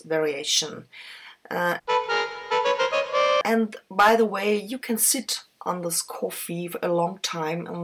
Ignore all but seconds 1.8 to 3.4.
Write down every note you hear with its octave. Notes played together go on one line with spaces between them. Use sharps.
A4 B4
G#4 A#4
A4 B4
B4 C#5
A#4 C5
C#5 D#5
C5 D5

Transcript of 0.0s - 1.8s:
variation. Uh,